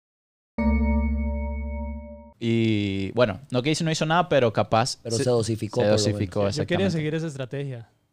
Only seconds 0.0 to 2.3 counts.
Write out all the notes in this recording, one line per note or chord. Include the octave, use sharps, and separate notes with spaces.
C#2 A3 A#3 D5 A#5 C#7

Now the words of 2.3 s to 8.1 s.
y, bueno, no que hizo, no hizo nada, pero capaz Pero se dosificó, Se por lo dosificó, yo quería seguir esa estrategia.